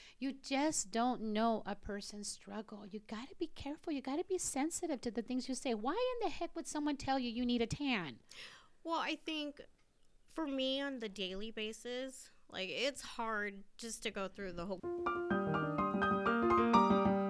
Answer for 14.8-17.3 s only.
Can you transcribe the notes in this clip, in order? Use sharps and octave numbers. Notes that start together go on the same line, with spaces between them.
F4
F4
D6 F6
F4
G3 D#6 G6
D#3
D6 F6
D4
G3 C6 D#6
G3
D#6 G6
G3
A#3 D6 F6
F4
C6 D#6
A#3
G3 A#5 D6
G3
G3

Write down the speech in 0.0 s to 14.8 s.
You just don't know a person's struggle. You got to be careful. You got to be sensitive to the things you say. Why in the heck would someone tell you you need a tan? Well, I think for me on the daily basis, like it's hard just to go through the whole